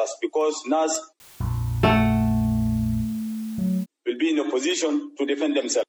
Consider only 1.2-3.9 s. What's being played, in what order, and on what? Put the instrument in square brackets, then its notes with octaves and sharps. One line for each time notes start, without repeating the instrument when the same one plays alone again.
[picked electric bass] A#1 F2 A#2
[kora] A3 F#5
[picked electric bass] F#3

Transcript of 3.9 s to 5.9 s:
will be in a position to defend themselves.